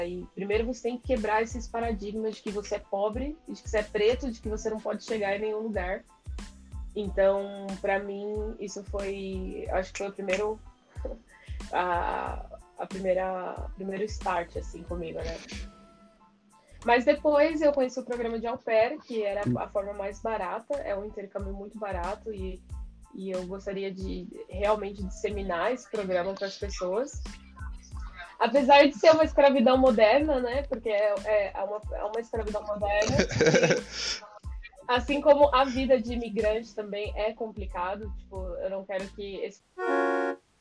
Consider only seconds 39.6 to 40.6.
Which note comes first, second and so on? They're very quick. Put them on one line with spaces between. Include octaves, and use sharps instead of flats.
F#4 A#4 F4 C#4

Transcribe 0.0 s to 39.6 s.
E primeiro você tem que quebrar esses paradigmas de que você é pobre, de que você é preto, de que você não pode chegar em nenhum lugar. Então, pra mim, isso foi, acho que foi o primeiro a, a primeira primeiro start assim comigo, né? Mas depois eu conheci o programa de au pair, que era a forma mais barata, é um intercâmbio muito barato e, e eu gostaria de realmente disseminar esse programa para as pessoas. Apesar de ser uma escravidão moderna, né? Porque é, é, é uma, é uma escravidão moderna. Assim como a vida de imigrante também é complicado, tipo, eu não quero que esse